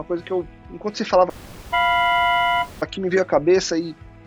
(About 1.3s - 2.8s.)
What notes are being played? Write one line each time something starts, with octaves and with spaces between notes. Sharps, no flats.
F5 B5